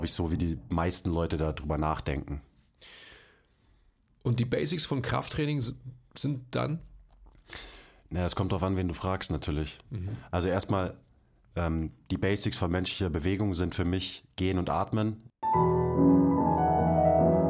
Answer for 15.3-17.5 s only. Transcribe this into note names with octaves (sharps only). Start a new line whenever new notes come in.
A5
E2 B2 B5
F#2 C#3 E3
B5
E2 D#3 A5
G#5
F#5
E5
E2 D#3 F#5
E5
D#5
E5
F#2 C#3 E3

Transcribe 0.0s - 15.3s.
ich, so, wie die meisten Leute darüber nachdenken. Und die Basics von Krafttraining sind dann Ja, es kommt darauf an, wen du fragst, natürlich. Also erstmal, ähm, die Basics von menschlicher Bewegung sind für mich Gehen und Atmen